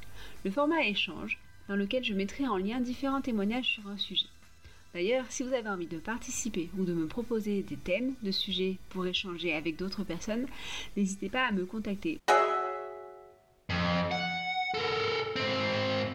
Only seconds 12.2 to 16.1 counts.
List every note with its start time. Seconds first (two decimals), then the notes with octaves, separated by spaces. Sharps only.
12.28 F#4 G#4 C#5 E5
13.70 F2
14.11 F#5
14.74 A4 A#4
15.36 G#2 C4